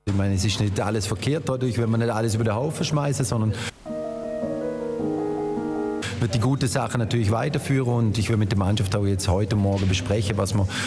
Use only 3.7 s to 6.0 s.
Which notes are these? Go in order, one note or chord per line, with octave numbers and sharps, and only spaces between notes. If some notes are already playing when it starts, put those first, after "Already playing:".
D#3 A#3 D#5
E5
D#5
D#3 A#3 C#5
B4
A#4
D#3 A#3 G#4
G#4
G#4
D#3 A#3 A#4
G#4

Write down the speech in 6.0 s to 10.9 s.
wird die gute Sache natürlich weiterführen und ich will mit der Mannschaft auch jetzt heute morgen besprechen, was wir